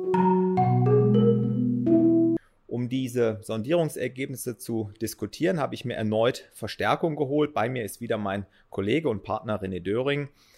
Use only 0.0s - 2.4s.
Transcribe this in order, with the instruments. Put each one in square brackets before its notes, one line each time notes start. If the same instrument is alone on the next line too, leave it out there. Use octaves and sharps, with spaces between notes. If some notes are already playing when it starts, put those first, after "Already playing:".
Already playing: [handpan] F#4
[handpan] F#3 [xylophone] A#5
[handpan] B2 [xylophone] F#5
[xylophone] G#4
[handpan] G#3
[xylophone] A#4
[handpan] B3
E4